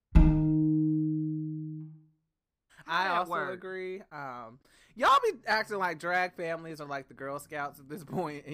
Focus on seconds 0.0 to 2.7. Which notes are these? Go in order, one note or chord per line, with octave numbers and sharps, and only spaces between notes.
D#3 D#4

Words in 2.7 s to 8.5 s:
I also work? agree. Um, y'all be acting like drag families are like the Girl Scouts at this point, and